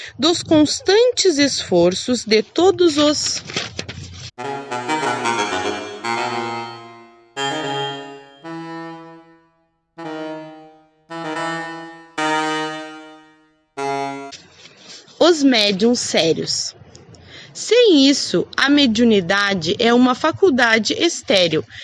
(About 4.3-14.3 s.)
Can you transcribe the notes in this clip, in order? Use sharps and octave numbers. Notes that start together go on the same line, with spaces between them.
B2
C#3
B2
D#3
C#3
B2
A#2
G#2
F#2
G#2
A#2
B2
A#2
C#3
D#3
C#3
E3
E3
D#3
E3
D#3
E3
D#3
C#3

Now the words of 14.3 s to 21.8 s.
os médiums sérios. Sem isso, a mediunidade é uma faculdade estéril,